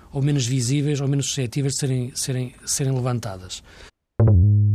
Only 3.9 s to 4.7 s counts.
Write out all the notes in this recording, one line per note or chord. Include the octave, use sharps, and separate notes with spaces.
A2
G#2
F2
G#2